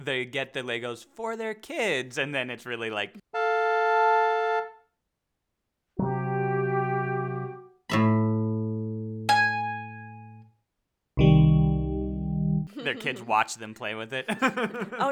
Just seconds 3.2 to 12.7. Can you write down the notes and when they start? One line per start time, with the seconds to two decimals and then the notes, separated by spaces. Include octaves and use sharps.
3.34 A4 F5 A5
5.99 C3 F#3 F#4 G4
7.89 A2 E5 B5
9.29 G#5
11.17 C2 D#3 G3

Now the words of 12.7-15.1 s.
their kids watch them play with it. oh